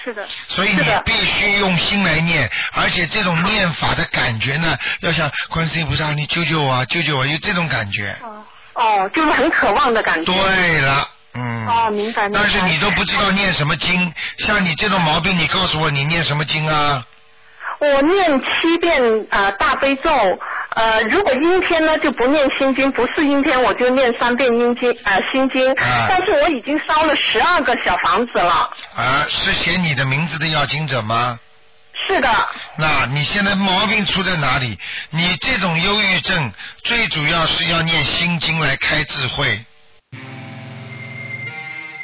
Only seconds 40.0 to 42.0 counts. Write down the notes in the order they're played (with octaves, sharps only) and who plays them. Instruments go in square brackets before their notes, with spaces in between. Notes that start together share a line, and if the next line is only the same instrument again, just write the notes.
[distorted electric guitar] A2 C3
[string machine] C7
[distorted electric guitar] A#4 G5